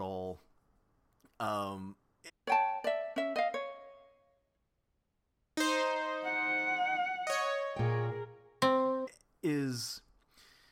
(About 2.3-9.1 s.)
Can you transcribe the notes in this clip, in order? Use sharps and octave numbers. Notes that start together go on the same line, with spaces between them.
C#5 G5 A5
D5 E5
C#4 E5
D#5 F5
C#5
D#4 C5
F#5
C#5 D#5
A#2 G#4 A#4 G5
C4